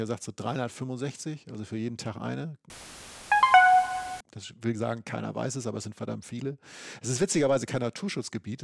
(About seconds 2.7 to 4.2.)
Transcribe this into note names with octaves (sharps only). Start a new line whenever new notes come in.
G#5
C6
F#5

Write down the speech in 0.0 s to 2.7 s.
Er sagt so 365, also für jeden Tag eine.